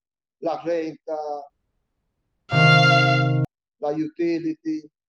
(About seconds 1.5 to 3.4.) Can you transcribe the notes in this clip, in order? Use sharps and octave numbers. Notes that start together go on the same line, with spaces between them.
C3 D#3 F5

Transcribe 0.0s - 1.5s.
la renta,